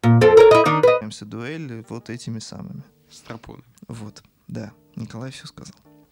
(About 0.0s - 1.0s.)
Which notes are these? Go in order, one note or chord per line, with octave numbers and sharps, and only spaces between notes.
A#2
F2 C4 A4
A#4 C#5
E4 D#5
D#3 D4 D#4
B4 D#5